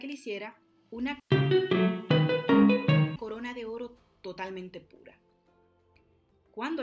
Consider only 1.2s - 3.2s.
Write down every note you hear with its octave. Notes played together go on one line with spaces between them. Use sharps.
C#3 G4
F#4
F#3 A3 G4
D#3 B4
B4
G#3 C#4 A#4
B4
D#3 C#5